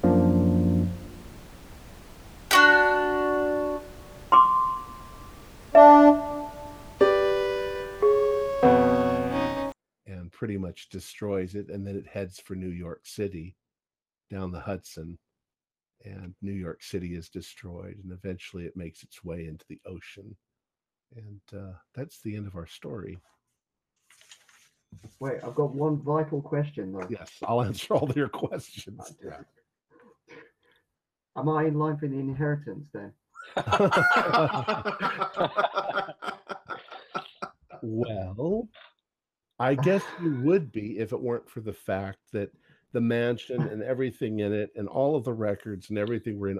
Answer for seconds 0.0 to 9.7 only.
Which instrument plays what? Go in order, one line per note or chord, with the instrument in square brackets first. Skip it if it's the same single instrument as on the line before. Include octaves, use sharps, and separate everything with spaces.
[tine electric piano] F#2 F3 A#3 D4
[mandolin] D4 F#4 G4
[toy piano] C6 D6
[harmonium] D4 [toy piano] E5
[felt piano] G4 [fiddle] B4 [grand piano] D5
[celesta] G#4 [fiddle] C#5
[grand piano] F2 B2 [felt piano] B4 [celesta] F#5
[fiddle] C#4 D#4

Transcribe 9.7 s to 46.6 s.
and pretty much destroys it, and then it heads for New York City down the Hudson, and New York City is destroyed, and eventually it makes its way into the ocean. And uh, that's the end of our story. Wait, I've got one vital question though. Yes, I'll answer all your questions. Yeah. Am I in line for the inheritance then? well, I guess you would be if it weren't for the fact that the mansion and everything in it and all of the records and everything were in